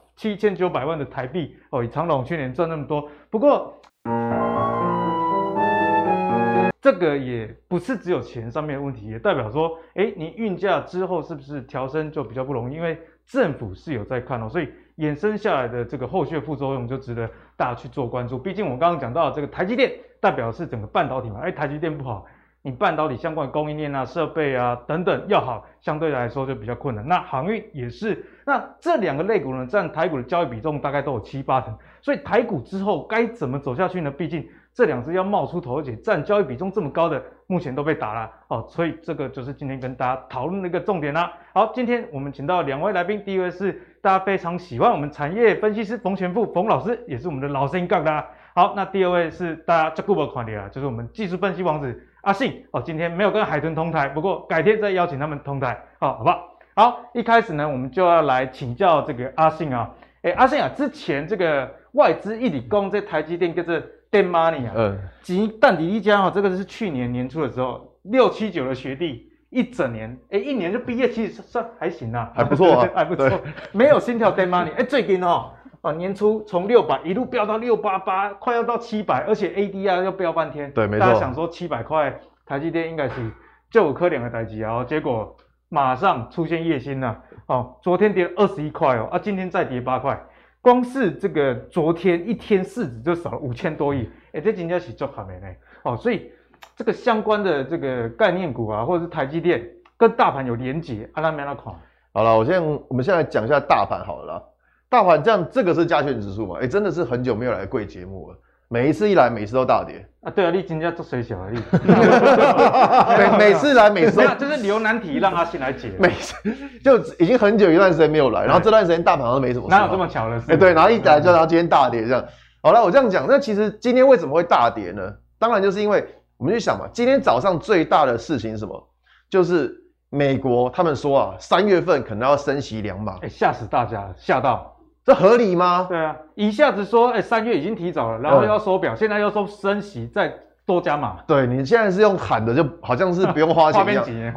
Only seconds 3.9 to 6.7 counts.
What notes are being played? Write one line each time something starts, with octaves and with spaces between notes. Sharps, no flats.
A#2 A#5
A#1
C6
A#1 C#6
C6
F3
B5
E3
G3
G#2 A5
E3
F#3 G#5
A#2
F#3